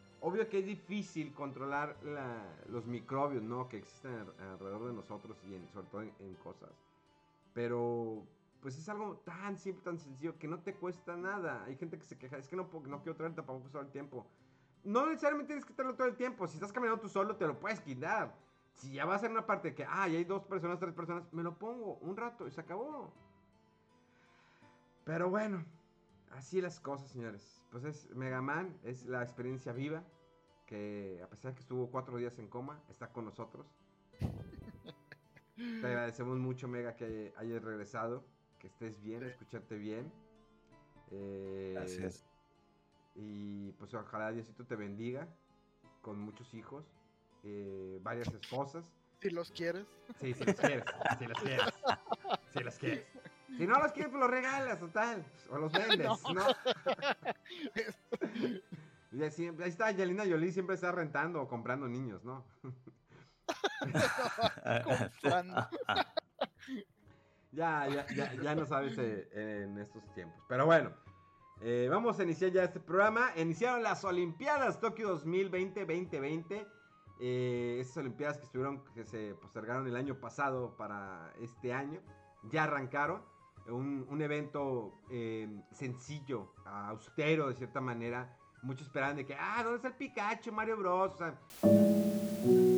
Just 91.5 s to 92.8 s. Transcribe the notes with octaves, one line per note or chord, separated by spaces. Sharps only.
A2 F3 G#3 D5
B2 F#3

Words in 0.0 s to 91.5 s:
obvio que es difícil controlar los microbios, ¿no? Que existen alrededor de nosotros y sobre todo en, cosas. Pero pues es algo tan simple, tan sencillo que no te cuesta nada. Hay gente que se queja, es que no, no quiero traer tapabocas todo el tiempo. No necesariamente tienes que traerlo todo el tiempo. Si estás caminando tú solo, te lo puedes quitar. Si ya va a ser una parte que, ah, ya hay dos personas, tres personas, me lo pongo un rato y se acabó. Pero bueno, así las cosas, señores. Pues es Mega Man, es la experiencia viva. Que a pesar de que estuvo cuatro días en coma, está con nosotros. Te agradecemos mucho, Mega, que hayas regresado. Que estés bien, escucharte bien. Eh, Gracias. Y pues ojalá Diosito te bendiga con muchos hijos, eh, varias esposas. Si los quieres. Sí, si los quieres. Si los quieres. Si los quieres. Si no los quieres, pues los regalas, total. O los vendes, ¿no? y así, ahí está Angelina Jolie, siempre está rentando o comprando niños, ¿no? ya, ya, ya, ya no sabes eh, en estos tiempos. Pero bueno, eh, vamos a iniciar ya este programa. Iniciaron las Olimpiadas Tokio 2020-2020. Eh, esas Olimpiadas que estuvieron, que se postergaron el año pasado para este año, ya arrancaron un, evento eh, sencillo, austero de cierta manera. Muchos esperaban de que, ah, ¿dónde está el Pikachu, Mario Bros?